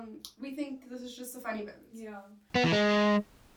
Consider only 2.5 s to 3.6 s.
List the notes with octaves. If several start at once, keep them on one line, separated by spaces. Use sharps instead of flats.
B3
E3
G#3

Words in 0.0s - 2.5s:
Um, we think this is just a funny moment. Yeah.